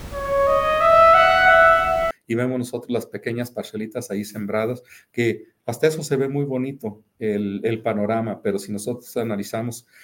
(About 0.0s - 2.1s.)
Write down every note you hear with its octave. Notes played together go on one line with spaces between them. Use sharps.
C#5
D#5
E5
F#5
E5